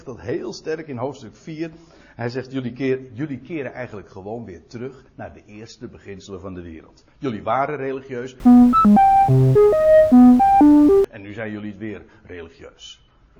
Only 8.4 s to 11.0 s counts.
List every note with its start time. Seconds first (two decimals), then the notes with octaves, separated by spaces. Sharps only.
8.45 B3
8.73 E6
8.85 G#3
8.96 G5
9.28 C3
9.55 G#4
9.72 D#5
10.12 B3
10.40 G5
10.61 D4
10.89 G4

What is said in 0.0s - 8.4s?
dat heel sterk in hoofdstuk 4. Hij zegt, jullie, keer, jullie keren eigenlijk gewoon weer terug naar de eerste beginselen van de wereld. Jullie waren religieus